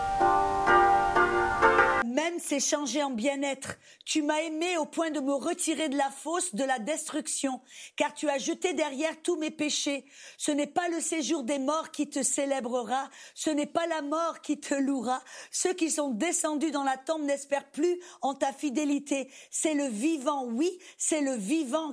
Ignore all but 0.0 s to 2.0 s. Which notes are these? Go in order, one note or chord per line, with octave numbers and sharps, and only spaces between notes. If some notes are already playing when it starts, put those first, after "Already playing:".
Already playing: A#4 D5 G5
G3 D4 F4
G3 D4 F4 G4 A#4
A#3 D4 F4
A#3 D4 F4 A4 C5
G4 A#4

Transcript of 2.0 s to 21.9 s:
même s'est changée en bien-être. Tu m'as aimé au point de me retirer de la fosse de la destruction, car tu as jeté derrière tous mes péchés. Ce n'est pas le séjour des morts qui te célébrera, ce n'est pas la mort qui te louera. Ceux qui sont descendus dans la tombe n'espèrent plus en ta fidélité. C'est le vivant, oui, c'est le vivant